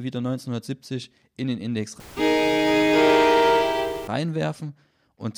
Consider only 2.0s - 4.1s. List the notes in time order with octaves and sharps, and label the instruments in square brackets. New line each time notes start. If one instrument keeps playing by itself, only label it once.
[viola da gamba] D#3 D#4 G#4 [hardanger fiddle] A#4
[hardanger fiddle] E4 G4 [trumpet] A#4